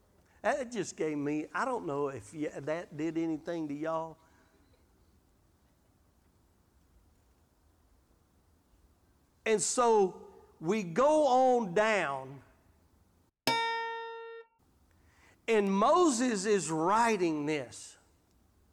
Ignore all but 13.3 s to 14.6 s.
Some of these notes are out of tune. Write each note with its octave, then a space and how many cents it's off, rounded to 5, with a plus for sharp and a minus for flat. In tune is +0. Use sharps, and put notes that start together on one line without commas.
A#4 -30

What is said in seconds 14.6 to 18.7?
and Moses is writing this.